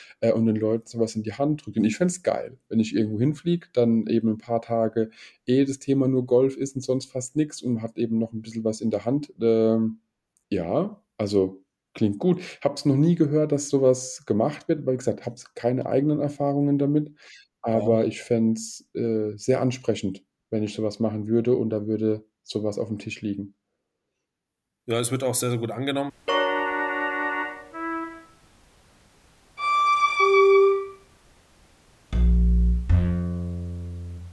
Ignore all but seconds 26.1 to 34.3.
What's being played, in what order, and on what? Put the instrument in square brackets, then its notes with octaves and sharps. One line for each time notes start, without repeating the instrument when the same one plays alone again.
[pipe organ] D4 F#4 A#5 [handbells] A#4 C#5 C#6
[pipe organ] E4
[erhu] D6
[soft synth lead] G4
[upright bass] A#1
F2